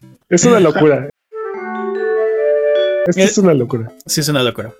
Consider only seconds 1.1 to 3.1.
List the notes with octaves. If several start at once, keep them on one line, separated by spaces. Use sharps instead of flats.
A4
G4
A3 F#4
G4
F#4 G4 A4
E5
E5
D5
D5
F#4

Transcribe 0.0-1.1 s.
Es una locura.